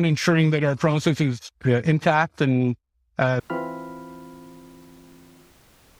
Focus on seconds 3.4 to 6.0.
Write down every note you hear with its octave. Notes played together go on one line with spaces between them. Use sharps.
E3 C4 F4 B5 F6